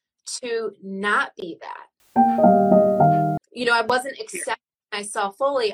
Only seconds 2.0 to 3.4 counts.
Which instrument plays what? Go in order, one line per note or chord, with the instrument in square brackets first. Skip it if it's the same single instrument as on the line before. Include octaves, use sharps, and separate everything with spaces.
[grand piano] A#3 G5
D#5
G3 F5
G3 D#5
D#3 F5